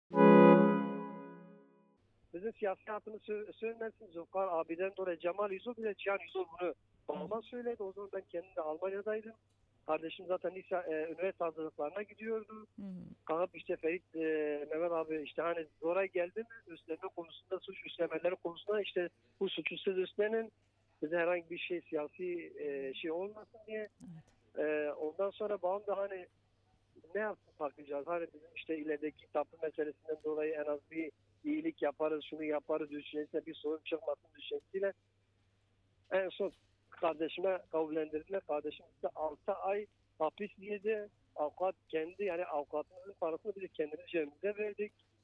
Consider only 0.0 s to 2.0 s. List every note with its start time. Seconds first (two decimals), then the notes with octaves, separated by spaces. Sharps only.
0.13 F3 G#3 C#4 G#4 B4